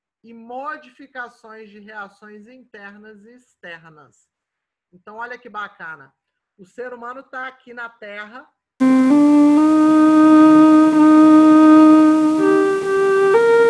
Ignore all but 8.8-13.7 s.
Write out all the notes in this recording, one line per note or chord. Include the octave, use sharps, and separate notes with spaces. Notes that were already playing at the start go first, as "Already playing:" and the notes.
Already playing: C4
D4
D#4
D#4
G4
G4
A#4